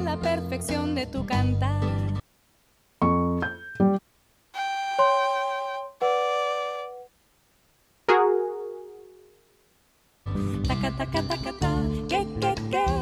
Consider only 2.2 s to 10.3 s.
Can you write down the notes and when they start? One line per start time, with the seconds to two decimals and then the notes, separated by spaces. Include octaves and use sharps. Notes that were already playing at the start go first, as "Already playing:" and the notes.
3.02 F2 C#6
3.42 G6
3.80 G3
4.55 G5
4.99 C#5 C6
6.02 B4 D5 F#5
8.08 F#4 G#4 A#4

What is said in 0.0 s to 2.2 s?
la perfección de tu cantar.